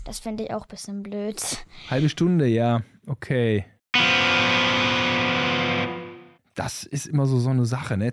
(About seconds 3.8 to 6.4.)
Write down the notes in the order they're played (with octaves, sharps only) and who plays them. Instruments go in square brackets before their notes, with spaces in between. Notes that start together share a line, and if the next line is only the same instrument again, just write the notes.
[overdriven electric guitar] F3 B3